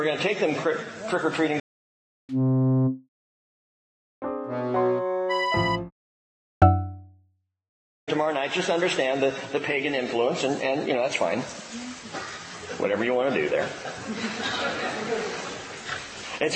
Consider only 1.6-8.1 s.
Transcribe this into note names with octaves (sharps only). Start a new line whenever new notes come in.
C3
C4 D4 G#4
B2
F#3 F#5 C6
B5
A1 F3 E5
F#2 D4 E4 F#5 E6